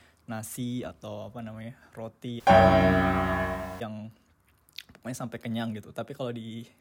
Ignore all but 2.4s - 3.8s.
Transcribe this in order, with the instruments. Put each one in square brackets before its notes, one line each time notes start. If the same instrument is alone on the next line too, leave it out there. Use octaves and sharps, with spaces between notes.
[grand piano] C2 F#2 E4 C#5 G5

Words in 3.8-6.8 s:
yang pokoknya sampai kenyang gitu. Tapi kalau di